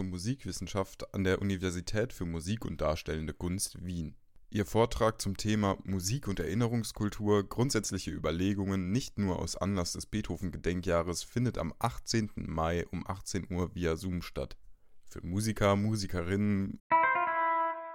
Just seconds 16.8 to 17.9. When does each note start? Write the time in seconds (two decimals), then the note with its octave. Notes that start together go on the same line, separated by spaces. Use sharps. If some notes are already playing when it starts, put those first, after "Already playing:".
16.92 E4
17.03 C5
17.15 F4
17.27 E4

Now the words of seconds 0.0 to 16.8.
Musikwissenschaft an der Universität für Musik und Darstellende Kunst Wien. Ihr Vortrag zum Thema Musik und Erinnerungskultur, grundsätzliche Überlegungen nicht nur aus Anlass des Beethoven-Gedenkjahres findet am 18. Mai um 18 Uhr via Zoom statt. Für Musiker, Musikerinnen,